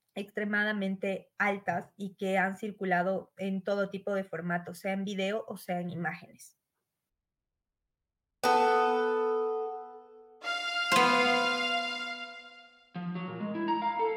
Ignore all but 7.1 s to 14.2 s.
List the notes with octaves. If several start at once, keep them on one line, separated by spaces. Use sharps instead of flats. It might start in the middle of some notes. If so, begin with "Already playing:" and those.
B3 A4
F5
B3 C5
F3
F#3
A#2
G#3
E4
A#5
F5
A4